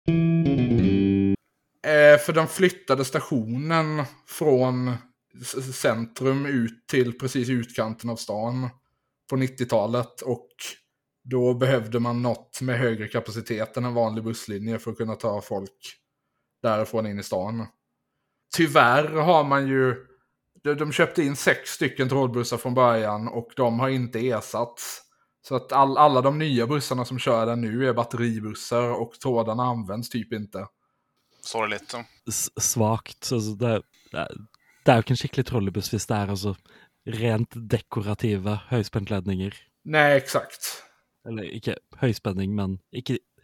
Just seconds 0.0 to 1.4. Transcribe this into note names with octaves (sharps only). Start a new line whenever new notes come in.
E3
C#3
B2
A#2
F#2
G2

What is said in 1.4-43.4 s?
Eh, för de flyttade stationen från centrum ut till precis utkanten av stan på 90-talet. Och då behövde man något med högre kapacitet än en vanlig busslinje för att kunna ta folk därifrån in i stan. Tyvärr har man ju... De, de köpte in sex stycken trådbussar från början och de har inte ersatts. Så att all, alla de nya bussarna som kör där nu är batteribussar och trådarna används typ inte. Sorgligt. S svakt. Altså, det, det, er, det er jo ikke en skikkelig trolleybuss hvis det er altså rent dekorative høyspentledninger. Nej, exakt. Eller ikke høyspenning, men ikke